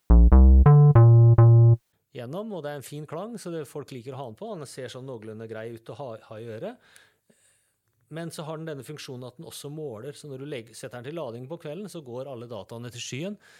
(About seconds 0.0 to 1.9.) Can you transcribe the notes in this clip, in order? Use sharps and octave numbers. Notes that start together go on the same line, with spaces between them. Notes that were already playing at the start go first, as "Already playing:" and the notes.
A#1
C2
D3
A#2
A#2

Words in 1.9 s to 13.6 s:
gjennom, og det er en fin klang, så folk liker å ha den på. Den ser sånn noenlunde grei ut å ha, ha i øret. Men så har den denne funksjonen at den også måler. Så når du setter den til lading på kvelden, så går alle dataene til skyen,